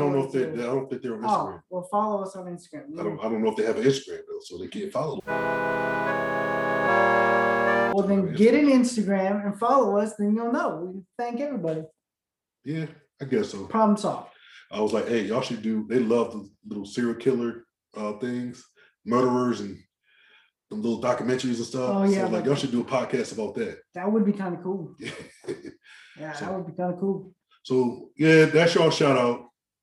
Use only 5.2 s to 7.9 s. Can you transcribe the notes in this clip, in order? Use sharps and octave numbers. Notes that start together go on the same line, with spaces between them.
C3 E3 G#3 B4
C#5
A#2 G3 A#3
D5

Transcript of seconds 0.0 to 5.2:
don't know if they, I don't think they're on Instagram. Oh, well, follow us on Instagram. I don't, I don't know if they have an Instagram though, so they can't follow.